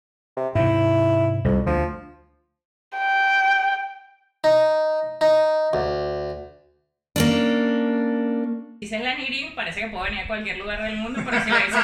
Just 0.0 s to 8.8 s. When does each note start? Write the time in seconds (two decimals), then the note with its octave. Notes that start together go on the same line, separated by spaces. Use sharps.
0.37 C3
0.55 G#2 C3 E4
1.45 C2 F2
1.66 D2 F3
2.98 G5
4.44 D#4
5.21 D#4
5.73 D2
7.16 A#3 C#4 D4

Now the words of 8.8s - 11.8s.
dices Lani Green, parece que puedo venir a cualquier lugar del mundo, pero si lo dices